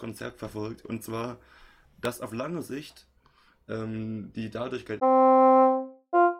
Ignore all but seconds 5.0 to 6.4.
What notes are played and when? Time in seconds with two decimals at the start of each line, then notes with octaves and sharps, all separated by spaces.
5.02 C4
6.13 F4